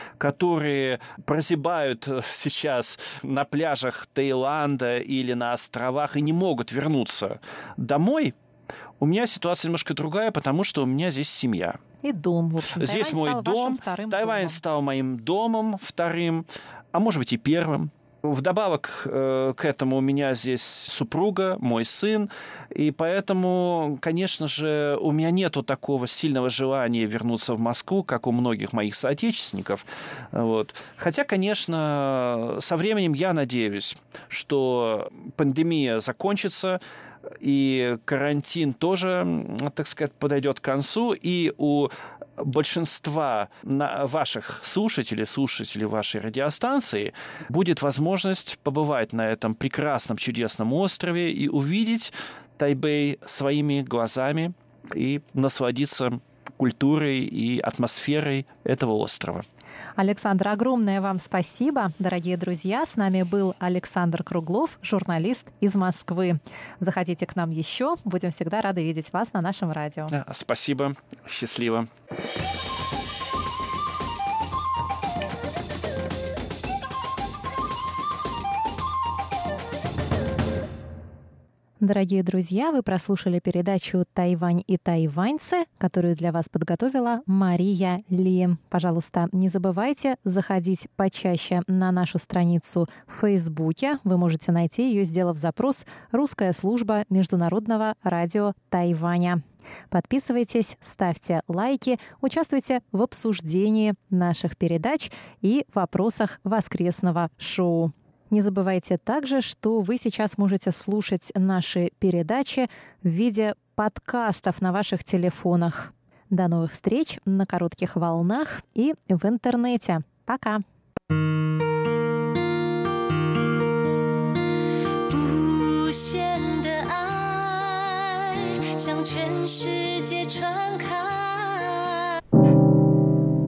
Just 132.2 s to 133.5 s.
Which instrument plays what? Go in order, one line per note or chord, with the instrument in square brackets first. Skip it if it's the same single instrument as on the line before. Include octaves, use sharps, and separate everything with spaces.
[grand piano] C3 D#3 G3 C#4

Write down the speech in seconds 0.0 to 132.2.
которые прозябают сейчас на пляжах Таиланда или на островах и не могут вернуться домой, у меня ситуация немножко другая, потому что у меня здесь семья. И дом, в общем. Здесь Тайвань мой дом. Тайвань домом. стал моим домом вторым, а может быть и первым. Вдобавок э, к этому у меня здесь супруга, мой сын, и поэтому, конечно же, у меня нету такого сильного желания вернуться в Москву, как у многих моих соотечественников. Вот. Хотя, конечно, со временем я надеюсь, что пандемия закончится, и карантин тоже, так сказать, подойдет к концу, и у большинства ваших слушателей, слушателей вашей радиостанции будет возможность побывать на этом прекрасном, чудесном острове и увидеть Тайбэй своими глазами и насладиться культурой и атмосферой этого острова. Александр, огромное вам спасибо, дорогие друзья. С нами был Александр Круглов, журналист из Москвы. Заходите к нам еще. Будем всегда рады видеть вас на нашем радио. Спасибо. Счастливо. Дорогие друзья, вы прослушали передачу «Тайвань и тайваньцы», которую для вас подготовила Мария Ли. Пожалуйста, не забывайте заходить почаще на нашу страницу в Фейсбуке. Вы можете найти ее, сделав запрос «Русская служба международного радио Тайваня». Подписывайтесь, ставьте лайки, участвуйте в обсуждении наших передач и вопросах воскресного шоу. Не забывайте также, что вы сейчас можете слушать наши передачи в виде подкастов на ваших телефонах. До новых встреч на коротких волнах и в интернете. Пока! 向全世界传开，